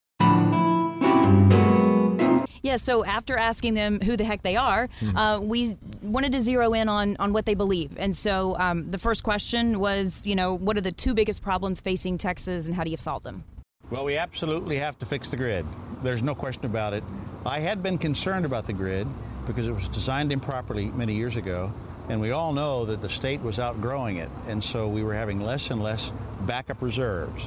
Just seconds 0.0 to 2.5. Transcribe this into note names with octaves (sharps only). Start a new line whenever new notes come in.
A2 D3 F3 D4 F#5 B5
E4
C4 C#4 E4 F#4 G4
G2
F#3 G#3 A#3 B3 F#4
C4 C#4 D#4 F4 E5